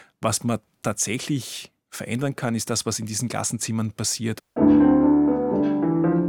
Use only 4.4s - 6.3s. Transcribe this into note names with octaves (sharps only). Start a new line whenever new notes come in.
D2 D3 A3 B3 E4
C4
D4
B3
D3 G3 A3 D4
E3
F3